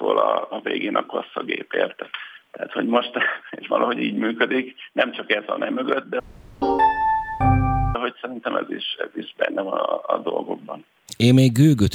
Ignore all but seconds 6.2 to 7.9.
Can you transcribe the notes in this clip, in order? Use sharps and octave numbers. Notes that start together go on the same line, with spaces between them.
C#4 G4 A#4
A5 A6
G1 C3 G5 D6